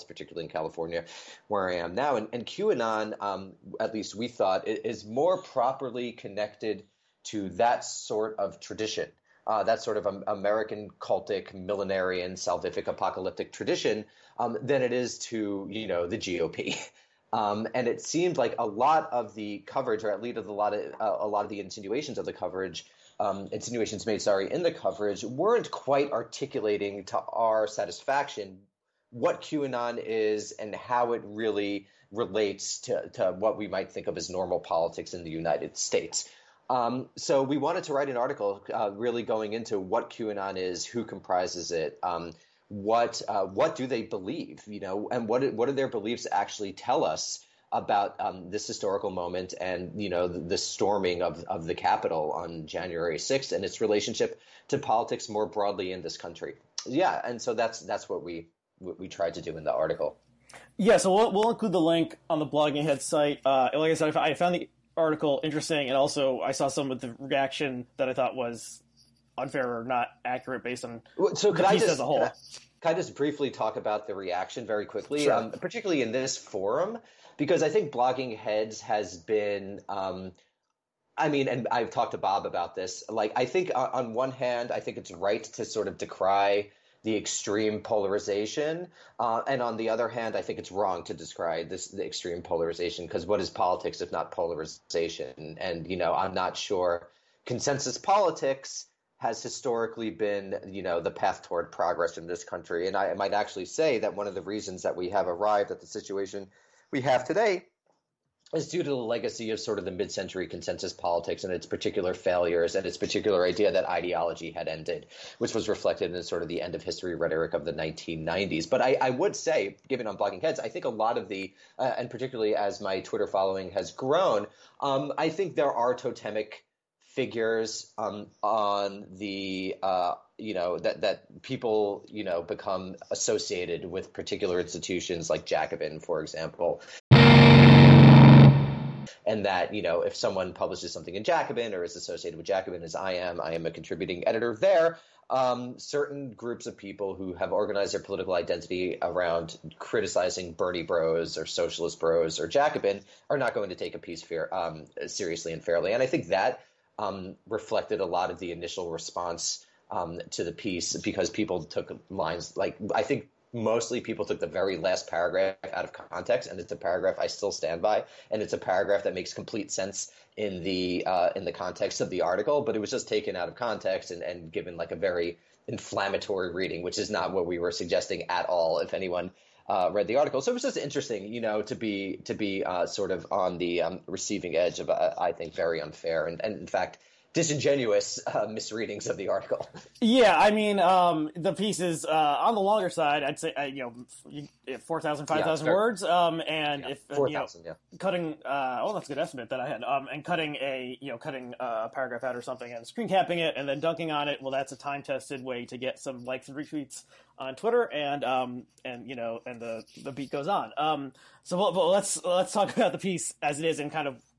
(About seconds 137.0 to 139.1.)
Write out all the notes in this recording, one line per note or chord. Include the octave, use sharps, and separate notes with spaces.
C#2 A#3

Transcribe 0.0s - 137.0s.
particularly in California, where I am now. And, and QAnon, um, at least we thought, is more properly connected to that sort of tradition uh, that sort of American cultic, millenarian, salvific, apocalyptic tradition um, than it is to you know the GOP. Um, and it seemed like a lot of the coverage, or at least a lot of uh, a lot of the insinuations of the coverage, um, insinuations made, sorry, in the coverage, weren't quite articulating to our satisfaction what QAnon is and how it really relates to, to what we might think of as normal politics in the United States. Um, so we wanted to write an article uh, really going into what QAnon is, who comprises it, um, what uh, what do they believe, you know, and what what do their beliefs actually tell us about um, this historical moment and you know the, the, storming of, of the Capitol on January 6th and its relationship to politics more broadly in this country. Yeah, and so that's that's what we what we tried to do in the article. Yeah, so we'll, we'll include the link on the Blogging Head site. Uh, like I said, I found the article interesting, and also I saw some of the reaction that I thought was unfair or not accurate based on so the piece just, as a whole. Can I, can I, just briefly talk about the reaction very quickly, sure. um, particularly in this forum, because I think Blogging Heads has been. Um, I mean, and I've talked to Bob about this. Like, I think on one hand, I think it's right to sort of decry the extreme polarization, uh, and on the other hand, I think it's wrong to describe this the extreme polarization because what is politics if not polarization? And you know, I'm not sure consensus politics has historically been, you know, the path toward progress in this country. And I might actually say that one of the reasons that we have arrived at the situation we have today is due to the legacy of sort of the mid-century consensus politics and its particular failures and its particular idea that ideology had ended, which was reflected in sort of the end of history rhetoric of the 1990s. But I, I would say, given on Blogging Heads, I think a lot of the, uh, and particularly as my Twitter following has grown, um, I think there are totemic figures um, on the uh, you know that that people you know become associated with particular institutions like Jacobin, for example,